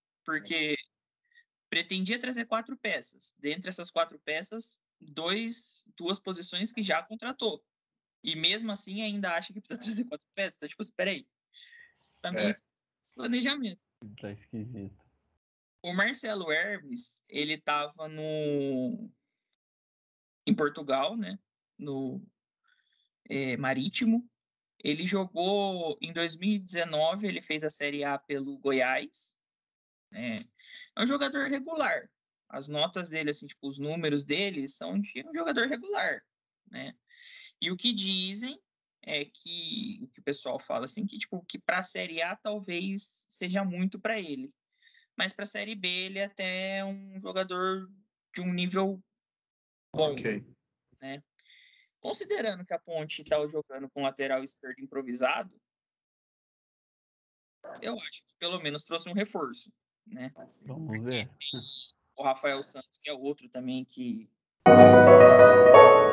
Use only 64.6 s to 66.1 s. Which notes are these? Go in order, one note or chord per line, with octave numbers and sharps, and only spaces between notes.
G#2 D#3 F#3 B3 D#5 F#5
D#5 F#5
B4 D#5
C#5 E5
D#5
E5
B4 D#5
D#5
A4 C#5